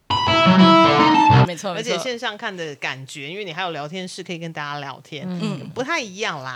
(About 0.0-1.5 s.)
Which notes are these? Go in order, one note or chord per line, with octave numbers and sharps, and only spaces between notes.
B5
E4
F#3
E4
D3
D#4
A5
C2